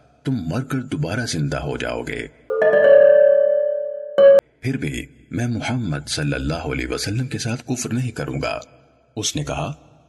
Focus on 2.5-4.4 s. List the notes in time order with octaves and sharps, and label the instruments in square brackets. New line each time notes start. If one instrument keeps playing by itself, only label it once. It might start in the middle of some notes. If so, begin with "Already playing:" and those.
Already playing: [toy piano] A4 C5
D#5
D5
C#5
C#5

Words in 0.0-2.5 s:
تم مر کر دوبارہ زندہ ہو جاؤ گے۔